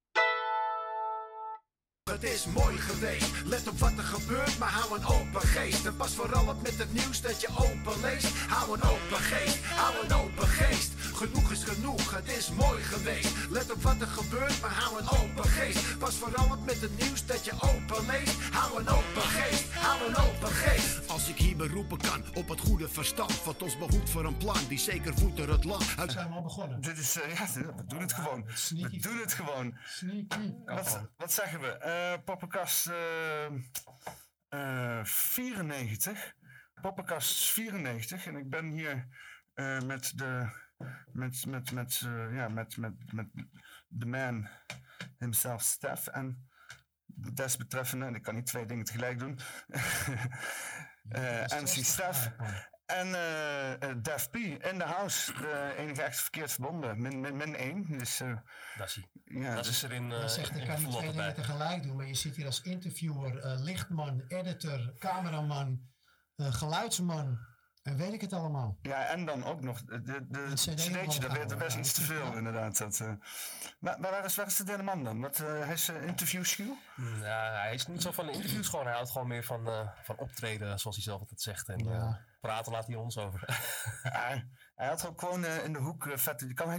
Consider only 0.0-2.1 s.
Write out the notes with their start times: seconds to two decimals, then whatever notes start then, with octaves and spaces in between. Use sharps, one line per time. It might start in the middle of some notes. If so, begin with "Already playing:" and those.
0.16 A4 B4 E5 E6